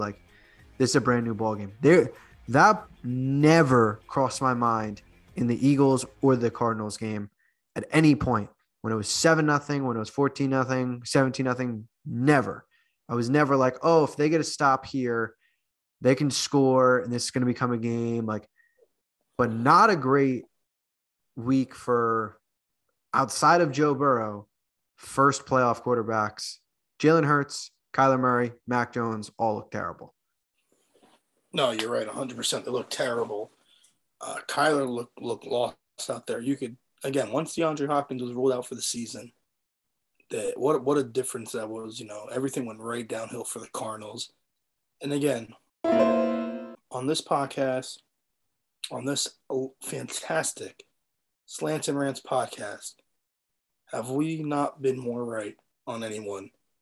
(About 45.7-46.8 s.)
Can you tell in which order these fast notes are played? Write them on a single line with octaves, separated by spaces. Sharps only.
E4 F4 A#3 B3 C5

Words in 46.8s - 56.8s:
on this podcast, on this fantastic Slants and Rants podcast, have we not been more right on anyone